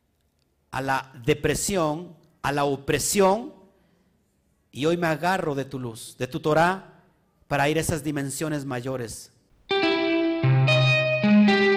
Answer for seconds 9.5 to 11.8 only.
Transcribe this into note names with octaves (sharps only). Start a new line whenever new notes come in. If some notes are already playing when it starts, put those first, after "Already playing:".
G4
E4
C3
D#5
G#3
G4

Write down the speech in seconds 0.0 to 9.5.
a la depresión, a la opresión, y hoy me agarro de tu luz, de tu Torah, para ir a esas dimensiones mayores